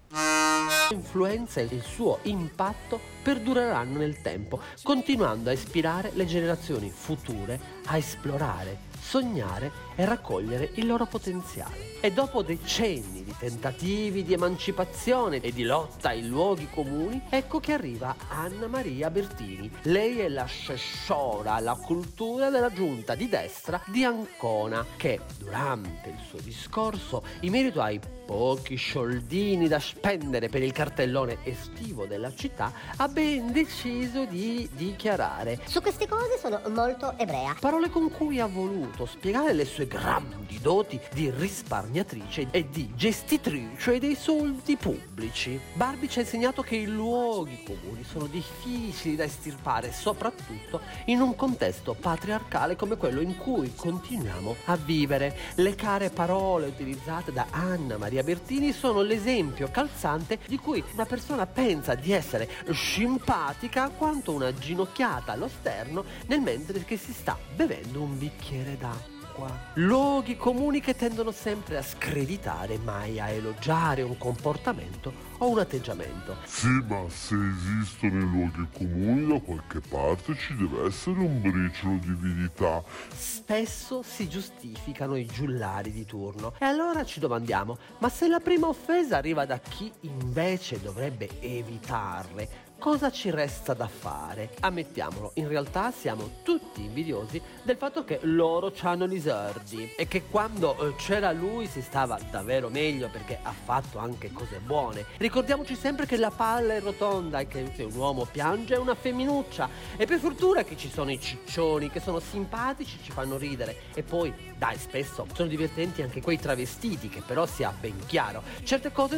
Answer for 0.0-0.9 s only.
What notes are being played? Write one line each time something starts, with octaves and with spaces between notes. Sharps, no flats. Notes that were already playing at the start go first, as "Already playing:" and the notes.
D#3
D#4